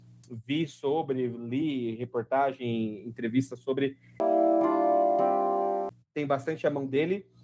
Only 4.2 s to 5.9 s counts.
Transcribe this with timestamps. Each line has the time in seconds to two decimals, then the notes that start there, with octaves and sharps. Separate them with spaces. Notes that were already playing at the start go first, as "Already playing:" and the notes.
Already playing: G3 A#3 E4
4.61 G3 D4 F4
5.19 G3 C4 G4